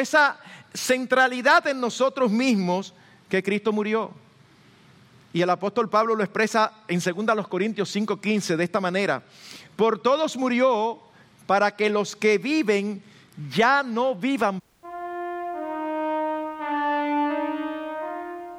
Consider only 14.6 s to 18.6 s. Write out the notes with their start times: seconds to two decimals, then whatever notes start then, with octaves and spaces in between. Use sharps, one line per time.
14.84 F4
15.55 D#4
16.61 D4
17.30 D#4
18.02 F4